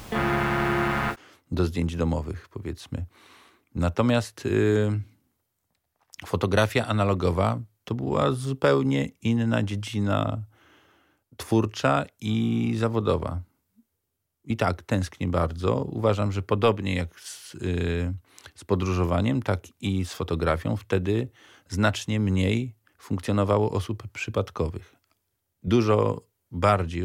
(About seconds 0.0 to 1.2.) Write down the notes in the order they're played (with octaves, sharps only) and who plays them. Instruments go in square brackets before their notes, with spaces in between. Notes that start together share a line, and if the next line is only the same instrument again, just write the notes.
[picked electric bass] C#2 A3 [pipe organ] A2 C#3 F3 [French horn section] F4